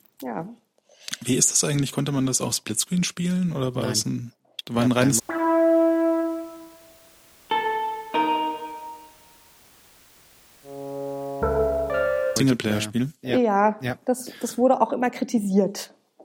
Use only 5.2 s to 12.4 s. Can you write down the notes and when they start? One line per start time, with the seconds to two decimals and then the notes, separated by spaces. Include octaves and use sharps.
5.29 E4
7.51 A4
8.14 D#4 A#4
10.65 C#3
11.42 C#2 A4 B4 E5
11.90 C5 D5 F6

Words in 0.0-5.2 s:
ja, Wie ist das eigentlich? Konnte man das auch Splitscreen spielen oder war Nein. das ein, war ein reines.